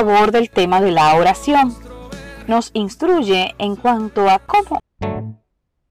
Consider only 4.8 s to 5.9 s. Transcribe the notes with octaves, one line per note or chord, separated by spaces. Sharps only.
G2 D3 F#3 A3
A2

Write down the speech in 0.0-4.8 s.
aborda el tema de la oración nos instruye en cuanto a cómo